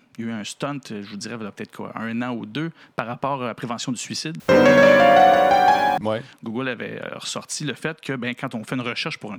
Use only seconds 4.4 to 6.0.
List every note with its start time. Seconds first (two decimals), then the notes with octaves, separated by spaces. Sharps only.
4.48 F#2 D3 G3 B3 D#4 C5
4.66 C#5
4.78 C#5
4.83 D5
5.00 F5
5.16 F#5
5.33 F#5
5.51 G5
5.68 G#5